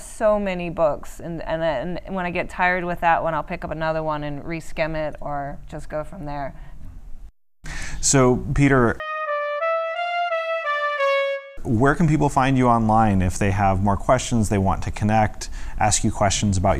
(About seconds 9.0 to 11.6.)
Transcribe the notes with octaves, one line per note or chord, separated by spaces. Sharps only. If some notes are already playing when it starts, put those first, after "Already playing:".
Already playing: D#5
D5
E5
F5
E5
D5
C#5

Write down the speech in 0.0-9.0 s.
so many books, and, and, and when I get tired with that one, I'll pick up another one and reskim it or just go from there. So, Peter,